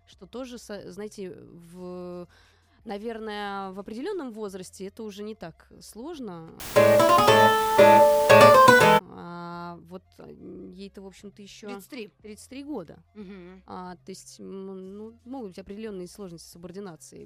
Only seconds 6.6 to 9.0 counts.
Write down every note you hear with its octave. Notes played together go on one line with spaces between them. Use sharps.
A2 G#3 D4
E4
F4
G#4
A2 G#3 D4 A4
A2 G#3 D4
A2 G#3 D4
D5
C5
B4
E3 G#3 A4